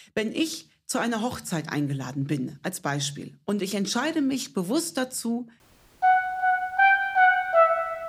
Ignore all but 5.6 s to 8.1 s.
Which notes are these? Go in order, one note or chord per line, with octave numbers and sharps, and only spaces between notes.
F#5
F#5
G5
F#5
E5